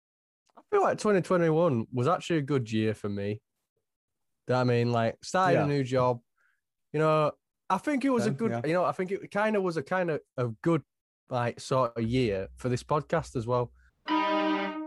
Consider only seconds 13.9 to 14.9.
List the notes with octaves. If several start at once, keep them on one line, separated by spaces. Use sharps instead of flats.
G3 D#4 B5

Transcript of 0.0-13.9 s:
I feel like 2021 was actually a good year for me. Do you know what I mean? Like, starting Yeah. a new job. You know, I think it was a good, yeah. you know, I think it kind of was a kind of a good, like, sort of year for this podcast as well.